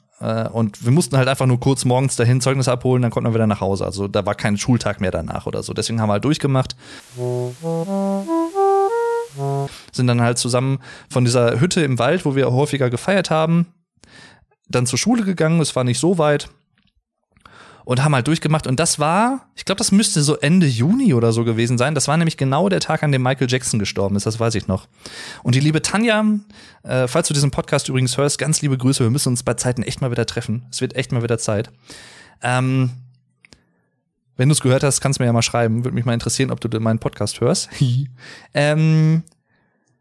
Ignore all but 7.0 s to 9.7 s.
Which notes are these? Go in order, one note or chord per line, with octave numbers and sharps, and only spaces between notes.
B2
E3
G3
E4
G4
A#4
C#3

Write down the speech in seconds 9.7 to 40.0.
sind dann halt zusammen von dieser Hütte im Wald, wo wir häufiger gefeiert haben, dann zur Schule gegangen. Es war nicht so weit und haben halt durchgemacht. Und das war, ich glaube, das müsste so Ende Juni oder so gewesen sein. Das war nämlich genau der Tag, an dem Michael Jackson gestorben ist, das weiß ich noch. Und die liebe Tanja, äh, falls du diesen Podcast übrigens hörst, ganz liebe Grüße. Wir müssen uns bei Zeiten echt mal wieder treffen. Es wird echt mal wieder Zeit. Ähm, wenn du es gehört hast, kannst du mir ja mal schreiben. Würde mich mal interessieren, ob du meinen Podcast hörst. ähm,